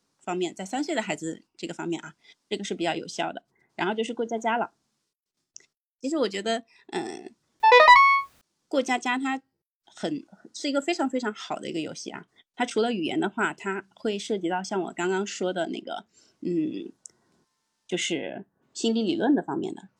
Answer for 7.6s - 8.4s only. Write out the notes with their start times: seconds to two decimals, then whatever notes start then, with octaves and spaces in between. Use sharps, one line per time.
7.64 A5
7.72 B4
7.80 D#5
7.88 B5
7.96 C#6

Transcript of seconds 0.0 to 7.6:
方面，在三岁的孩子这个方面啊，这个是比较有效的。然后就是过家家了。其实我觉得，嗯，